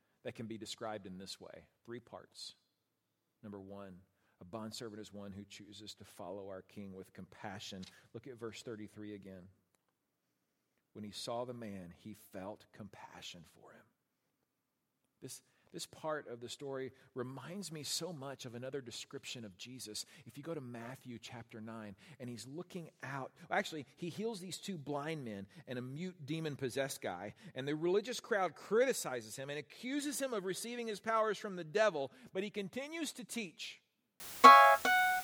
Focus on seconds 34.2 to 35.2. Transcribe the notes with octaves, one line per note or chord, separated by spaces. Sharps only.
C#5 E5 F5 G#5
F#5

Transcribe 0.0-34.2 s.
that can be described in this way three parts. Number one, a bondservant is one who chooses to follow our king with compassion. Look at verse 33 again. When he saw the man, he felt compassion for him. This, this part of the story reminds me so much of another description of Jesus. If you go to Matthew chapter 9, and he's looking out, actually, he heals these two blind men and a mute demon possessed guy, and the religious crowd criticizes him and accuses him of receiving his powers from the devil, but he continues to teach.